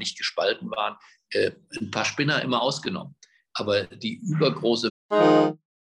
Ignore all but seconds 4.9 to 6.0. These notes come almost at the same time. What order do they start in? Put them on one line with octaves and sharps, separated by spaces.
G#3 D#4 F3 D#3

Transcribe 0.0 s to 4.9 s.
nicht gespalten waren. Äh, ein paar Spinner immer ausgenommen. Aber die übergroße